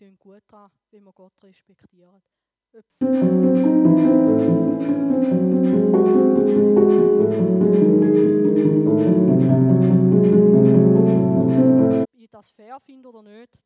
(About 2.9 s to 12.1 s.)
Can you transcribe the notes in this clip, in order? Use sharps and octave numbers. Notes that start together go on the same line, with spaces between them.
C4
F#3
C4
D#4
E3
C4
A2
E3
C#4
C#4
C4
F#3
C4
G#3
F#4
C4
G#3
G#3
F#4
G#3
A2
F#3
G#3
D#3
G#4
G#3
D#3
D#3
A2
F#3
C3
C3
F#3
F#3
G#3
G#3
C3
F#3
A3
A2
C3
C4
A2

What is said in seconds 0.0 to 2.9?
tun gut daran, wenn wir Gott respektieren. Ob